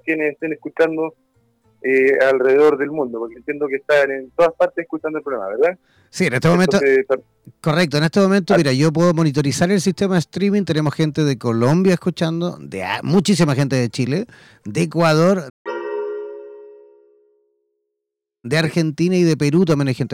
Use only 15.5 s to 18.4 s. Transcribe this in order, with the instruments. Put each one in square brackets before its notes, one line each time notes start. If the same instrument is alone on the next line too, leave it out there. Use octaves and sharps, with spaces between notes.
[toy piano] F4 G#4 B4 C#5 A#5 C6